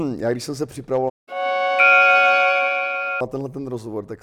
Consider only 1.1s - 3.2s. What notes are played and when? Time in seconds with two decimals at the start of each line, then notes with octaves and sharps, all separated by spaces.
1.33 C#5 F#5
1.79 F6 D7 D#7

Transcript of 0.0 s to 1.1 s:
Já když jsem se připravoval